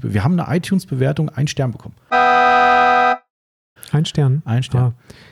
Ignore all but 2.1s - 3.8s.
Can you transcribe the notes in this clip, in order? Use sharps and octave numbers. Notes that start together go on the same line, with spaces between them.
B3 E5 G5 D#6